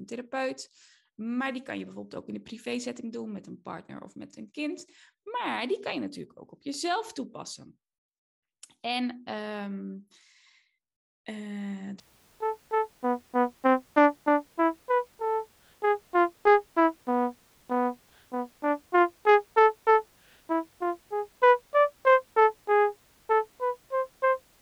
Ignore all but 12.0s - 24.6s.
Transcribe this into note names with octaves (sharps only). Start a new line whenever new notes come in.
A4
A4
B3
B3
C4
D4
D4
E4
B4
A4
G#4
F4
G#4
E4
B3
B3
B3
D4
F4
G#4
A4
A4
E4
F4
G#4
B4
D5
C5
A4
G#4
A4
B4
C5
C5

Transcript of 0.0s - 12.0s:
een therapeut. Maar die kan je bijvoorbeeld ook in een privézetting doen met een partner of met een kind. Maar die kan je natuurlijk ook op jezelf toepassen. En um, uh,